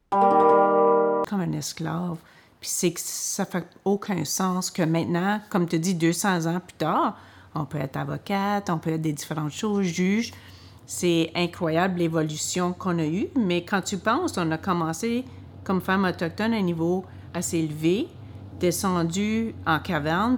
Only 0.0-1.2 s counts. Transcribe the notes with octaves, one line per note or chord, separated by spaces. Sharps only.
G3
A#3
D#3
A#3
G3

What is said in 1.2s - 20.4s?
comme un esclave. Puis c'est que ça fait aucun sens que maintenant, comme tu dis, 200 ans plus tard, on peut être avocate, on peut être des différentes choses, juge. C'est incroyable l'évolution qu'on a eue, mais quand tu penses, on a commencé comme femme autochtone à un niveau assez élevé, descendu en caverne,